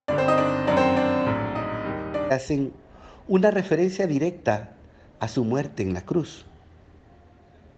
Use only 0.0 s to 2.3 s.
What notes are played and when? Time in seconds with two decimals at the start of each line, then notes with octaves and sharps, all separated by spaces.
0.08 G1 G2 D3 D4 D5
0.18 C4 C5
0.28 D#4 D#5
0.38 D4 D5
0.67 F#2 D#3 F#3 D4 D5
0.77 C4 C5
0.96 D4 D5
1.26 A#1 A2 F#3
1.55 D#4 D#5
1.85 D#2 D#3 G3
2.14 D4 D5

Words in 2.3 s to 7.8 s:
hacen una referencia directa a su muerte en la cruz.